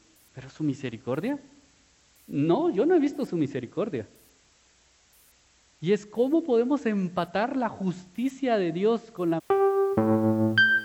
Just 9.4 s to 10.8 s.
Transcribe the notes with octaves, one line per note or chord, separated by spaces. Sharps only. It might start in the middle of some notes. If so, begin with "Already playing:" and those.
G4
A2
G6